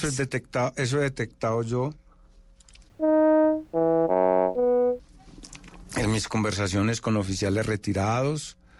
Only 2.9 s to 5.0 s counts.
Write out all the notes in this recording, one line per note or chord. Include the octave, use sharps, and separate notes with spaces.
D#4
E3
F#2
B3